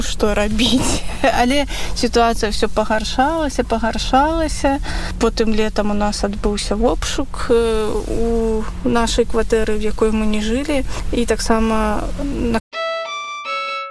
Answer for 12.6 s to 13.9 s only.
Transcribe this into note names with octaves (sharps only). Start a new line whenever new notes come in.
E5
D6
C#5 E6